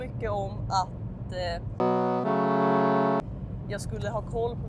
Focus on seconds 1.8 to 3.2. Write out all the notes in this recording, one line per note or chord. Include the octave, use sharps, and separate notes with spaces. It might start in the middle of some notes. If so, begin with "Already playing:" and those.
Already playing: B2 F#3 B3
C#3 F#3 A3